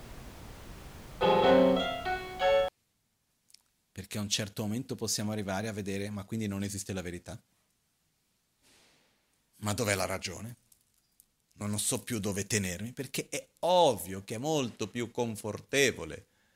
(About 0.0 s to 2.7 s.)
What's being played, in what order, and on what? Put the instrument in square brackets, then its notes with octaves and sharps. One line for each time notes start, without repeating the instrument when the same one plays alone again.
[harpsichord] G2 B2 D3 F3 G#3
F#2 C3 C4 F#4 E5
E5 F5
F#4
A4 C#5 F#5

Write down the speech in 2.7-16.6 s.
perché a un certo momento possiamo arrivare a vedere, ma quindi non esiste la verità? Ma dov'è la ragione? Non so più dove tenermi, perché è ovvio che è molto più confortevole